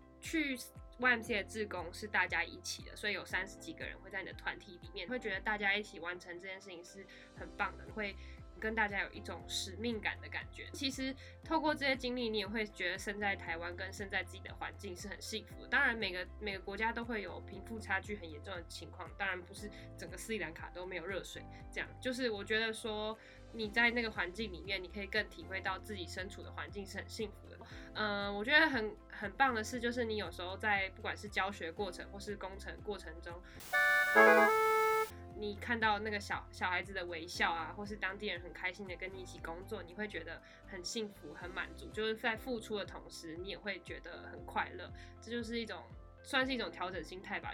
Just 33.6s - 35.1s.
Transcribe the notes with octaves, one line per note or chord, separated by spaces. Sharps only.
D5 F#5
D5
A3 E4 G#4 A4 C#5
G#4 B4
G#4
A4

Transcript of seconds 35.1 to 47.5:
你看到那个小小孩子的微笑啊，或是当地人很开心的跟你一起工作，你会觉得很幸福、很满足。就是在付出的同时，你也会觉得很快乐。这就是一种算是一种调整心态吧。